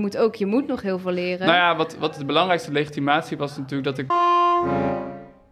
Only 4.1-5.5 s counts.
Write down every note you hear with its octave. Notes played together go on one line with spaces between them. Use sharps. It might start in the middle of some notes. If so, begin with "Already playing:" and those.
Already playing: F4
F2 C#3 G3